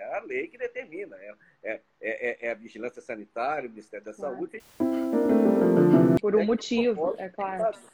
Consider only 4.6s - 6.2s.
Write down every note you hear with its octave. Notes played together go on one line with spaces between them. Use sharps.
C4 E4
A#3 D4
D4
A3 C4
G3 A#3
A#3
F3 A3
D3 F3
C3 E3